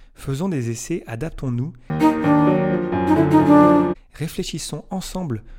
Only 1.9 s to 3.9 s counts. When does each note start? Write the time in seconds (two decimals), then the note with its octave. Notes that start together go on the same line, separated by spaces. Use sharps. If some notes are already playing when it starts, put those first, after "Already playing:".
Already playing: D#2
2.01 D#3 D#4
2.23 D#2 D4
2.47 F#3
2.70 F3
2.92 F#2
3.08 D#4
3.16 D3 E4
3.31 D#4
3.39 F#2
3.46 D4
3.62 F3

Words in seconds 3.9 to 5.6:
réfléchissons ensemble